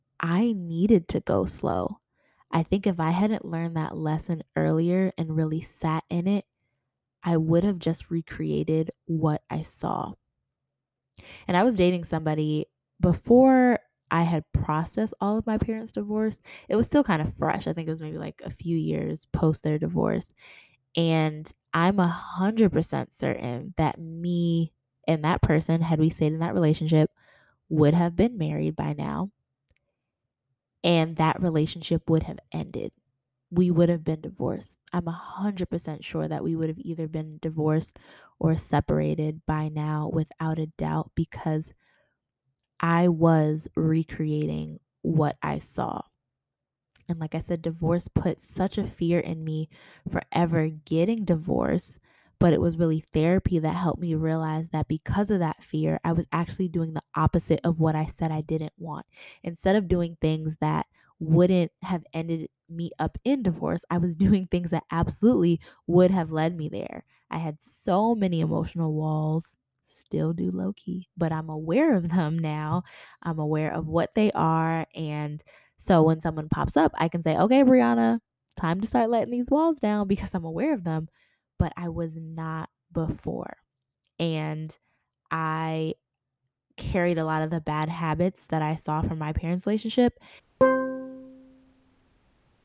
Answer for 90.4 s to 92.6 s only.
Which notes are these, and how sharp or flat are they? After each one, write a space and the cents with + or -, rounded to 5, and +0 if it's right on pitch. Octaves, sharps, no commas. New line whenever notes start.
C4 +0 C5 +0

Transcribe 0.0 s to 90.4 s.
I needed to go slow. I think if I hadn't learned that lesson earlier and really sat in it, I would have just recreated what I saw. And I was dating somebody before I had processed all of my parents' divorce, it was still kind of fresh. I think it was maybe like a few years post their divorce. And I'm a hundred percent certain that me and that person, had we stayed in that relationship, would have been married by now. And that relationship would have ended. We would have been divorced. I'm a hundred percent sure that we would have either been divorced or separated by now without a doubt because I was recreating what I saw. And like I said, divorce put such a fear in me for ever getting divorced. But it was really therapy that helped me realize that because of that fear, I was actually doing the opposite of what I said I didn't want. Instead of doing things that wouldn't have ended me up in divorce, I was doing things that absolutely would have led me there. I had so many emotional walls still do low key, but I'm aware of them now. I'm aware of what they are. And so when someone pops up, I can say, okay, Brianna, time to start letting these walls down because I'm aware of them. But I was not before. And I carried a lot of the bad habits that I saw from my parents' relationship